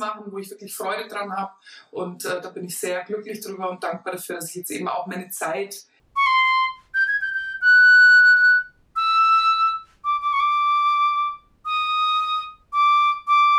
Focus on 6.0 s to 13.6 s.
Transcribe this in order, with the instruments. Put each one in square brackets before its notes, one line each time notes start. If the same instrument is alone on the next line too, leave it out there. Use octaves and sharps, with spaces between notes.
[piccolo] C#6
C6
G6
G#6
G6
G6
F#6
E6
D6
D6
C#6
D6
D#6
D6
D6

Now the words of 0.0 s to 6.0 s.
machen, wo ich wirklich Freude dran habe. Und äh, da bin ich sehr glücklich drüber und dankbar dafür, dass ich jetzt eben auch meine Zeit